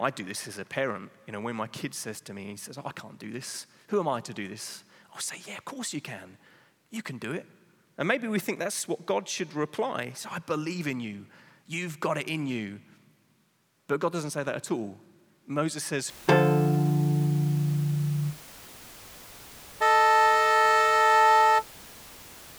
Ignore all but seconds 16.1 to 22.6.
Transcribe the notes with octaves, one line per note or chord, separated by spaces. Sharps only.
D3 F3 A4
A4 D#5 A5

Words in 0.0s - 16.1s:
I do this as a parent. You know, when my kid says to me, he says, oh, I can't do this. Who am I to do this? I'll say, yeah, of course you can. You can do it. And maybe we think that's what God should reply. So I believe in you. You've got it in you. But God doesn't say that at all. Moses says,